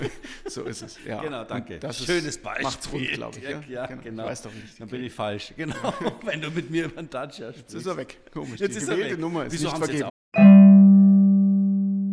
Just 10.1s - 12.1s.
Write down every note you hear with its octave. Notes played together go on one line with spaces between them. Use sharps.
G3 E5 D#7